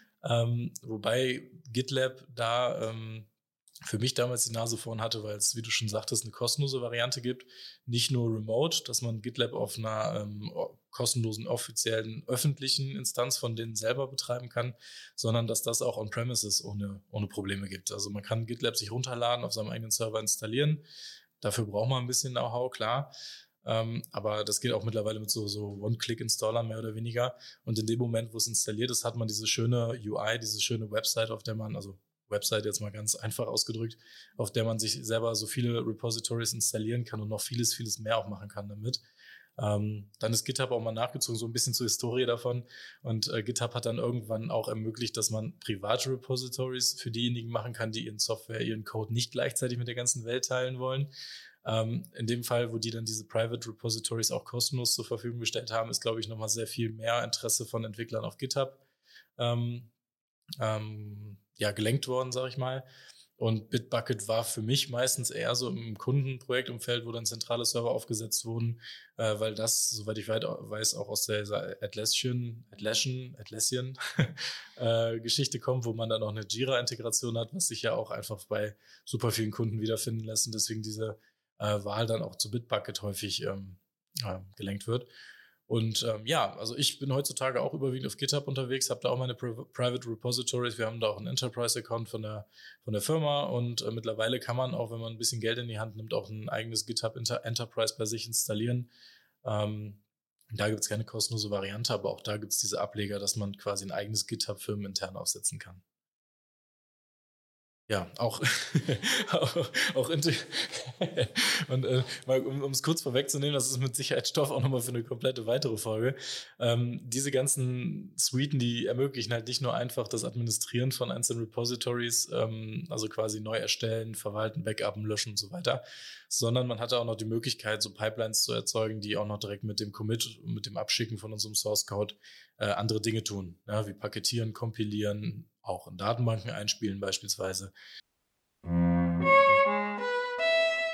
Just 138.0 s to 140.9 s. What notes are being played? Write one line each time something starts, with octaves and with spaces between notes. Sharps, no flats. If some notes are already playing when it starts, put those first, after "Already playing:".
F2
C#5
G#3
B4
E5